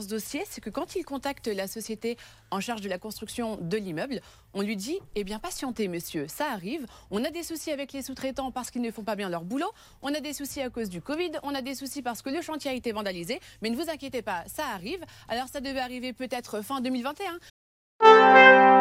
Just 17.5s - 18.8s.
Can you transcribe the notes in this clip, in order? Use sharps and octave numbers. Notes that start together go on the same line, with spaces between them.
G3 C4 G4 A4
C5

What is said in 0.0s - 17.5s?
ce dossier, c'est que quand il contacte la société en charge de la construction de l'immeuble, on lui dit Eh bien, patientez, monsieur, ça arrive. On a des soucis avec les sous-traitants parce qu'ils ne font pas bien leur boulot. On a des soucis à cause du Covid. On a des soucis parce que le chantier a été vandalisé. Mais ne vous inquiétez pas, ça arrive. Alors, ça devait arriver peut-être fin 2021,